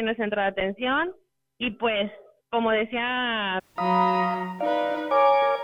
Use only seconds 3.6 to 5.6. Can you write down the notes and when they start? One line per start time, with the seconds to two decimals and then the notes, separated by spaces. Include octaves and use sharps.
3.78 F#3 F5 A#5 B5 D#6
4.60 D#4 B4 D5 F5
5.11 A#4 C#5 G#5 D6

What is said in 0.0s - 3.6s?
en el centro de atención y pues, como decía